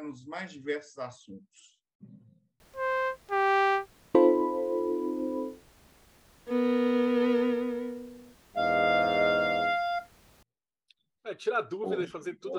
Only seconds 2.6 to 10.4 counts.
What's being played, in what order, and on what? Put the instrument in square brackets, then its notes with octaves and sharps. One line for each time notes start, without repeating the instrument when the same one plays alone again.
[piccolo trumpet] C5
G4
[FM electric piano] C4 D#4 F4 A4 C5 B5
[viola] B3 A#4
[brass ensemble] E2 G#2 D#5 [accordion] F5